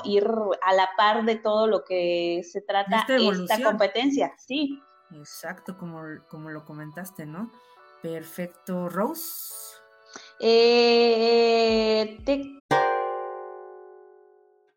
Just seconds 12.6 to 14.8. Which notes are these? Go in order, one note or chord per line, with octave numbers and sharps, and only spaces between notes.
F#4 G#4 A#4 C5 D5 G5